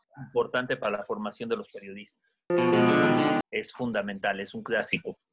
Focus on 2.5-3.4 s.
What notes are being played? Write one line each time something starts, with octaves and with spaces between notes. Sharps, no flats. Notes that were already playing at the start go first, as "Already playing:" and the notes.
Already playing: F3
B2
B2 G#3
D3
B2 D#3
D3